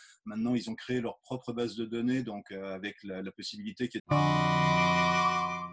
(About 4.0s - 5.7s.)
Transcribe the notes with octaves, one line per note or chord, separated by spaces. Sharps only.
F2 D3 F#4 D#5 B5 C6 D6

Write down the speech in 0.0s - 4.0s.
Maintenant, ils ont créé leur propre base de données, donc euh, avec la, possibilité qu'il